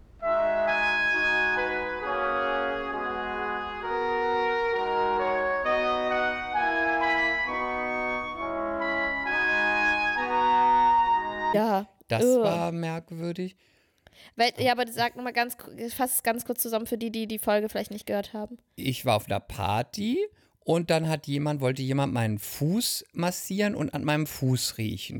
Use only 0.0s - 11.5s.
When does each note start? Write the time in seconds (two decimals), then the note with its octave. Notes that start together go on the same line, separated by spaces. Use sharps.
0.23 G#3 D#4 F#4 E5
0.67 G#5
1.12 G#3 D#4 F#4
1.58 B4
2.02 A#3 C#4 F#4 G#4
2.94 G#3 B3 F#4 G#4
3.83 B3 F#4 A#4
4.74 G#3 D#4 F#4 A#4
5.20 C#5
5.65 B3 D#4 F#4 D#5
6.10 F#5
6.55 A#3 E4 G#5
7.00 B5
7.45 B3 D#4 F#4 C#6
8.36 G#3 C#4 E4
8.81 B5
9.26 G#3 D#4 F#4 G#5
10.17 B3 F#4 A#5
11.07 G#3 D#4 F#4 A#5